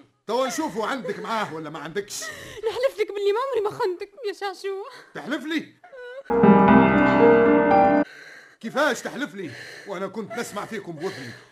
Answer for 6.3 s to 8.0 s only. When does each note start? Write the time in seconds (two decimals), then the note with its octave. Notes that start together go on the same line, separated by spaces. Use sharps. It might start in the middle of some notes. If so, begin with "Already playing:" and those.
Already playing: C2 A#3 G#5
6.43 G3
6.68 C2
6.93 D4
7.20 A#3
7.45 D4
7.71 D4 G5